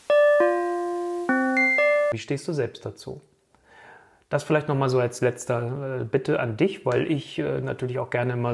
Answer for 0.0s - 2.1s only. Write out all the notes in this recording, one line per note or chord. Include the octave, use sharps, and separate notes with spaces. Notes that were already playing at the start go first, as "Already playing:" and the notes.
D5
F4
C4
C7
D5